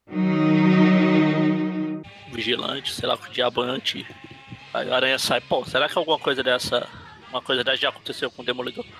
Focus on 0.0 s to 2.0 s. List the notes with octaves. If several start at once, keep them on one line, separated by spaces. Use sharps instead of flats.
D#3 F#3 D#4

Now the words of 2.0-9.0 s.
Vigilante, sei lá, o Diamante. Aí a aranha sai. Pô, será que alguma coisa dessa. Uma coisa dessa já aconteceu com o Demolidor?